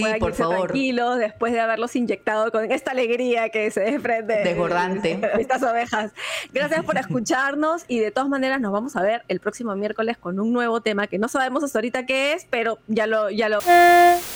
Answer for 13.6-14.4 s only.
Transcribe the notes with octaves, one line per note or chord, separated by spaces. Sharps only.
F4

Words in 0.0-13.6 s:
puedan por irse favor. tranquilos después de haberlos inyectado con esta alegría que se desprende desbordante de estas ovejas. Gracias por escucharnos y de todas maneras nos vamos a ver el próximo miércoles con un nuevo tema que no sabemos hasta ahorita qué es, pero ya lo, ya lo